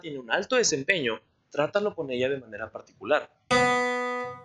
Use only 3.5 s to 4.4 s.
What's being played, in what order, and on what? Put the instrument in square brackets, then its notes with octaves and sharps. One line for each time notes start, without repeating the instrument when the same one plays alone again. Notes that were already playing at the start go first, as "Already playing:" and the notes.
[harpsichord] B3